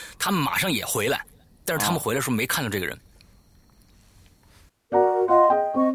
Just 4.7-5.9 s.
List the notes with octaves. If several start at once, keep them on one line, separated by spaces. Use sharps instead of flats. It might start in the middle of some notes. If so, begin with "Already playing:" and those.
F#4 A#4 D5 F#5 A#5
F4 D#5 F5 F#5 C6
G#4 D#5 G5
C4 D#5 C#6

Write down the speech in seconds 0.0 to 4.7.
他们马上也回来，但是他们哦回来的时候没看到这个人，